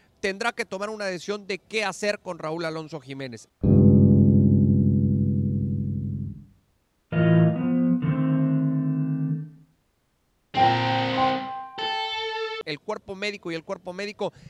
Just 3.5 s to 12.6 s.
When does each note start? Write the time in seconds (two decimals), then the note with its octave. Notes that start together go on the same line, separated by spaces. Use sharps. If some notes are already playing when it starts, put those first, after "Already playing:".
3.64 G#1 C#2 G2
7.12 A2 E3 F4 A#4 D#5 F5
7.56 F3 B3
8.02 D3 D#3 A3 C4
10.55 A#2 C4 A#4 G5
11.13 G5 C6
11.79 A4